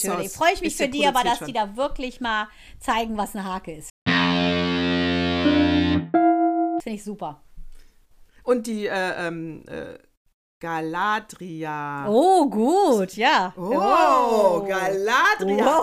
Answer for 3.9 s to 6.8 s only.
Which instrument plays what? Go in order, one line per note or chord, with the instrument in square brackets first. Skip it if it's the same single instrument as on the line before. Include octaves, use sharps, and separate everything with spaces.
[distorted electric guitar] F2
[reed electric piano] D4
E4 F5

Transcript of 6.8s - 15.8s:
Finde ich super. Und die, äh, ähm, äh, Galadria. Oh, gut, ja. Oh, Galadria.